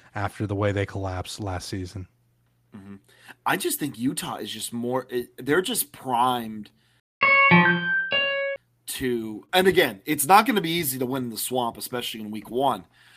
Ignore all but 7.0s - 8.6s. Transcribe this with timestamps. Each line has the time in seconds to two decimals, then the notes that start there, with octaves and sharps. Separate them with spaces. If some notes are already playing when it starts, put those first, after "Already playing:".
7.23 C#5
7.51 F3
7.65 G6
8.12 C#5